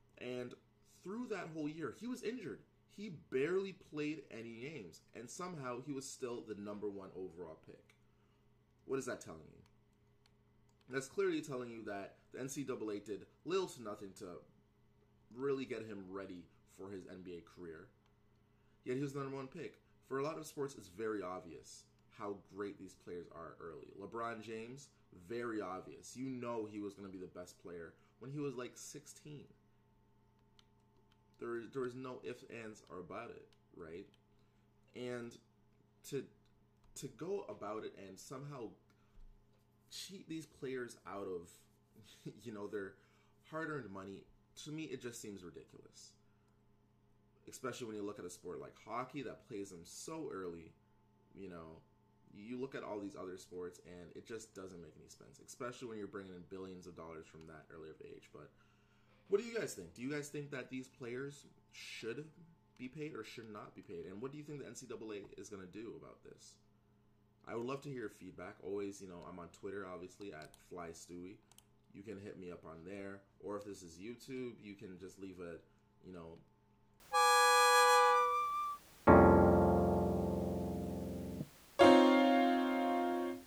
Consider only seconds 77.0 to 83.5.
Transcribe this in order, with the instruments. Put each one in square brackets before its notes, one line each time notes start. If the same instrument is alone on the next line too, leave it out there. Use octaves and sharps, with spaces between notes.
[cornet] B4 [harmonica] G#5 [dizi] D6
[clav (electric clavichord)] C2 F2 F3 A#3 C#4
[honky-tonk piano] C4 D#4 F4 C#5